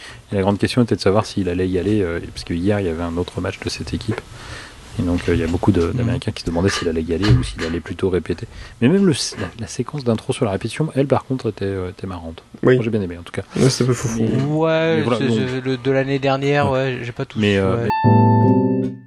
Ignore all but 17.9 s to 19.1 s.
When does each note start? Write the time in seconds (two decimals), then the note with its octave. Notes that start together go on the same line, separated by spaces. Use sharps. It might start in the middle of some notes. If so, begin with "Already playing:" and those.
Already playing: A5
18.04 A2 G3 B3
18.43 B2 G3 C4